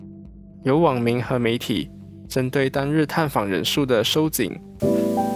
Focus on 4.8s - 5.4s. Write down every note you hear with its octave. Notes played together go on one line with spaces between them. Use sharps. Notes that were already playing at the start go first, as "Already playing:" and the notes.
A1 A2 G3 B3 E4 D5
G5